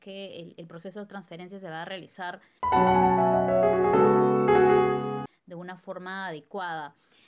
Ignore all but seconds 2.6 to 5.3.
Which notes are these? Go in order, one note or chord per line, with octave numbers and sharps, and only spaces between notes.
B5
B2 F#3 C#4 F#5 A5
F#5 A5
G#5
F#5 A5
E5 G#5
D#5 F#5
C#5 E5
G#4
F#4
G#4
C#3 G#3 B3 F#4 A4
G#4
F#4
G#4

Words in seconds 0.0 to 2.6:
que el proceso de transferencia se va a realizar